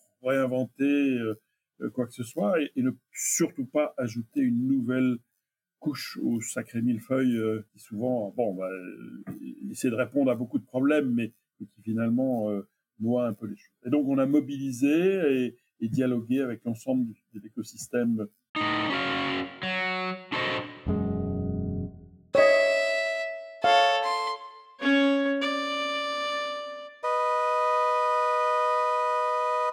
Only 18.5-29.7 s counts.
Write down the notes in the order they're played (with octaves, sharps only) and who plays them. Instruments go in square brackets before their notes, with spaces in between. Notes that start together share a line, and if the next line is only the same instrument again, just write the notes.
[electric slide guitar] A2 D#4
C#4 F#4 F5
F#3
D4 F#4 A4 C5 C#5 D#5
[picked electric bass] E1 F#2 G#3
[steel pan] C#5 D#5 [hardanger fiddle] E5
[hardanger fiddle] A4 C#5 [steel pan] F5
[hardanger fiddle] C6
[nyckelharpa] C#4 C#5
D5
[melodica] B4 D#5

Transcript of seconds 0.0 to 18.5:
réinventer euh, quoi que ce soit et, ne surtout pas ajouter une nouvelle couche au sacré millefeuille qui souvent, bon, bah, essaie de répondre à beaucoup de problèmes, mais, qui finalement noie un peu les choses. Et donc on a mobilisé et, dialogué avec l'ensemble de l'écosystème